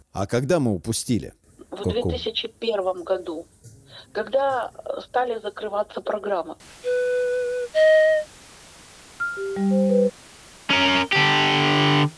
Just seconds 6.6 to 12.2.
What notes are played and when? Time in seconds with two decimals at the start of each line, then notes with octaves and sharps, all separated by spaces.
6.84 B4
7.74 D#5
9.20 F6
9.37 G4
9.56 G3
9.71 C5
9.89 B4
10.70 C#4 A#4
11.12 D3 G4